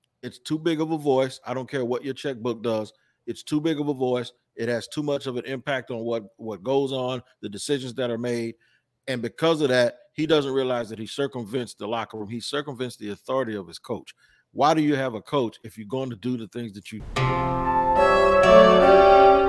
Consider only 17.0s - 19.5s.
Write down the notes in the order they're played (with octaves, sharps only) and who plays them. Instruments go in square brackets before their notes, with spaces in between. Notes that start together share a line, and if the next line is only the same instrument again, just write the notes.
[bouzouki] C3 F3
[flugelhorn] A5
[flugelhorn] G3 [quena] C#5 [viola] E5
[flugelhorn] F#3 [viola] A3 D5 [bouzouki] E5
[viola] C#4 G4 [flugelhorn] D5 [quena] G5